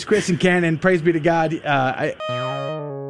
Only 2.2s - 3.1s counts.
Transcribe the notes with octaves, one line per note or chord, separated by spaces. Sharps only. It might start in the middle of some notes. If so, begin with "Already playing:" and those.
Already playing: D#5
B2
C3
C#3
D#3
D3
C#3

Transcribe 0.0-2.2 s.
Chris and Cannon. Praise be to God. Uh, I,